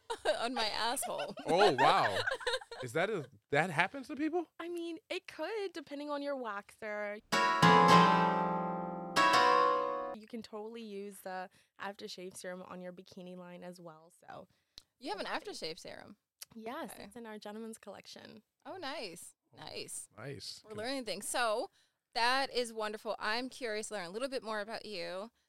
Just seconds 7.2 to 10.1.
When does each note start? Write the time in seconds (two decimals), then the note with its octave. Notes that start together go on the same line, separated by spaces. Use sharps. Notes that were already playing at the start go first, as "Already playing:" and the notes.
7.32 E4 F#4 A#4 C#5
7.62 F2 B3 E4 F4 G#4
7.88 F3 G3 C4 D#4 E4 A4
9.16 D#4 E4 F#4 C#5 E5
9.33 B3 F4 F#4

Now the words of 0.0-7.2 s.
on my asshole. Oh wow. Is that a that happens to people? I mean, it could, depending on your waxer.